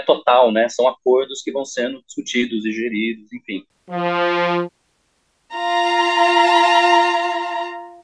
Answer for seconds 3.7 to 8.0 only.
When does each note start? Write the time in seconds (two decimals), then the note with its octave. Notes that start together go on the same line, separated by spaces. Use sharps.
3.90 F3
5.55 F4 A#5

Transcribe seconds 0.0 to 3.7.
total, né? São acordos que vão sendo discutidos e geridos, enfim.